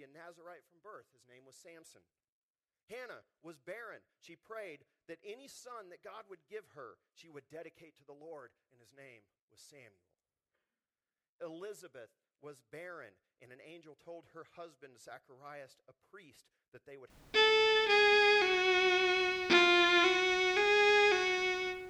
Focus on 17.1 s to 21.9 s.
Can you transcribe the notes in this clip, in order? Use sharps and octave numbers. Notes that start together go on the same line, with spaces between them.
A4
G#4
F#4
F4
F#4
G#4
F#4